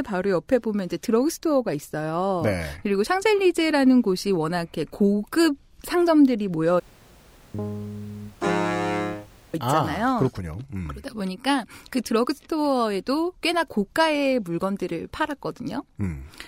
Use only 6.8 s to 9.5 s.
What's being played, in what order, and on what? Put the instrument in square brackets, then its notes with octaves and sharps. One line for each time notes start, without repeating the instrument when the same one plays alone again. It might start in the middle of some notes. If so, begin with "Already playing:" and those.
[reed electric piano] G#2 G#3
[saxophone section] G#2 [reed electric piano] F3 F4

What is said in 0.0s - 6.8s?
바로 옆에 보면 이제 드러그스토어가 있어요. 네. 그리고 샹젤리제라는 곳이 워낙 이렇게 고급 상점들이 모여